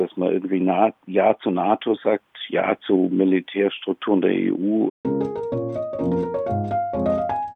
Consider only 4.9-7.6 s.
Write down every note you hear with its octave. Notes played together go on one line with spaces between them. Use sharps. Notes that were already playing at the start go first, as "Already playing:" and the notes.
C#3 G#3 C#4 F4 A#4
G#4
A#4
A#2 A#3 C#4 F4 C#5
D#5
C#5
F2 F3 A#3 C#4 F4 A#4
A#4
A#4
C#5
G#2 G#3 F4 F5
F5
F2 F3 G#3 C#5
D#5
F5
G#5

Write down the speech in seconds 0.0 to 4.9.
dass man irgendwie na, Ja zur NATO sagt, Ja zu Militärstrukturen der EU